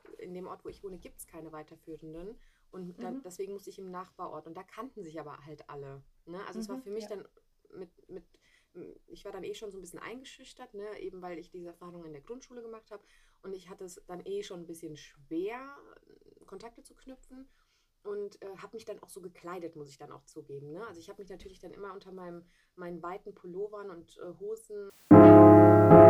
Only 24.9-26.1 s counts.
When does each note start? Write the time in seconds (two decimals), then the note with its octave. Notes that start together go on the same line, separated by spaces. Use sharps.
25.11 G#2 F3 G#3 E4 G#4
25.90 F3 G#3 E4 G#4